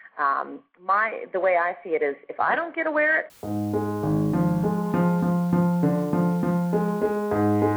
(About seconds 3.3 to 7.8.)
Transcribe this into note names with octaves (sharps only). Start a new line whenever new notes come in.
G#2
G#3
G#1
F3
G#3
F3
F3
F3
D3
F3
F3
G#3
G#3
G#2
G#3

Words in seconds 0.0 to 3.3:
Um, my the way I see it is, if I don't get to wear it,